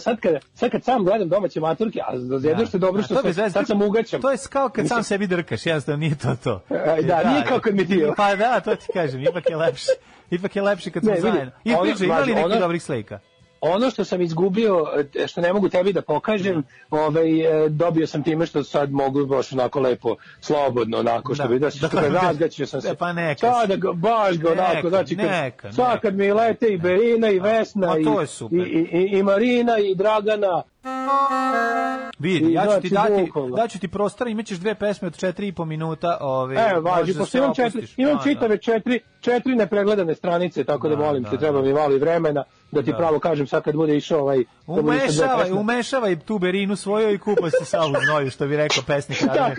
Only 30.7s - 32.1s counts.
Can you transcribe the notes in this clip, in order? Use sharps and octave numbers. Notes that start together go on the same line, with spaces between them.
C4
C#4
C4
A#3
C4